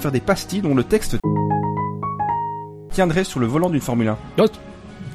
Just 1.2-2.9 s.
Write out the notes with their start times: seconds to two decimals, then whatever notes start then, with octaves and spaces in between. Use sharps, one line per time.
1.24 G#2 D#3 G#3 B5
1.36 A#5
1.50 G#5
1.63 A#5
1.77 B5
2.03 C#6
2.19 G#5
2.29 A#5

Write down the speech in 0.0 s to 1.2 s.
faire des pastilles dont le texte